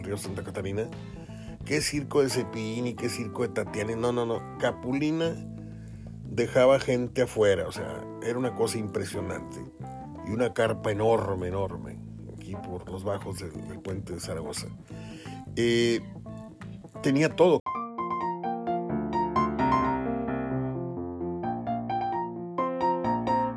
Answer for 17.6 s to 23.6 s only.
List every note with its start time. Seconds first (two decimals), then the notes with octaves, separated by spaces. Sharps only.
17.66 C6
17.75 A#3 D6
17.98 F3 C6
18.10 C6
18.21 F3 A#5
18.43 A#3 G5
18.67 F3 F5
18.89 D2
19.13 F3 A#5
19.36 D2 C6
19.59 C2 A#5
19.72 C6
19.82 C2 A#5
20.05 A#3
20.28 C2
20.51 C3
20.75 F3
20.96 F2
21.20 F3
21.43 A#1 G5
21.66 A#1 F5
21.89 A#2 G5
22.01 G5
22.12 F3 A#5
22.36 F3
22.58 C4 C6
22.81 F3 A#5
23.04 A#1 A#5
23.27 C4 A#5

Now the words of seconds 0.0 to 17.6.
río Santa Catarina. ¿Qué circo de Cepillín y qué circo de Tatiana? No, no, no. Capulina dejaba gente afuera, o sea, era una cosa impresionante. Y una carpa enorme, enorme, aquí por los bajos del, puente de Zaragoza. Eh, tenía todo